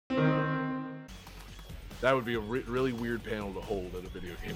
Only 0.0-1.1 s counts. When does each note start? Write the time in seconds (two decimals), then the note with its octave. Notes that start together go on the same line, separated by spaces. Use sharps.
0.10 C4
0.17 D#3
0.25 C4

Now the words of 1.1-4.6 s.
that would be a re- really weird panel to hold at a video game